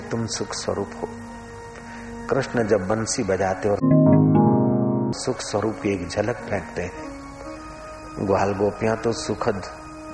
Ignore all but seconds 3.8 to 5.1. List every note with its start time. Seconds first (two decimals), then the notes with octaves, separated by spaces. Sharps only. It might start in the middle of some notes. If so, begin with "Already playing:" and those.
Already playing: A#2 D#3 C4
3.91 D#3
4.06 G#2
4.13 D#3
4.34 A#2 G#3
4.47 C3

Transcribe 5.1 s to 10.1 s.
सुख स्वरूप की एक झलक फेंकते हैं ग्वाल गोपियाँ तो सुखद